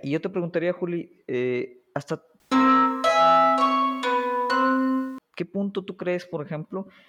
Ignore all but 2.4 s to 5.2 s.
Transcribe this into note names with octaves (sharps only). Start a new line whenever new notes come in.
A#3 C4 E6
E5 G#5
C#5 C#6
B3
C4 F#6